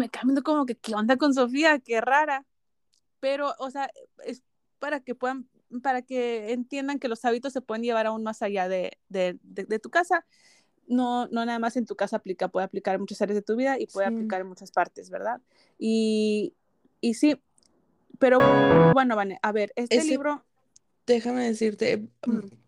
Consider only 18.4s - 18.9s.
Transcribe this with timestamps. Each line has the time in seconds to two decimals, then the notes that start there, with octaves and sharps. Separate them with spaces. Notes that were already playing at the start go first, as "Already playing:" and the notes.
Already playing: C#3 G#3 B3 C#5
18.70 E3 B3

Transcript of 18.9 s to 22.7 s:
bueno, Vane, a ver, este ese libro, Déjame decirte, mm, mm,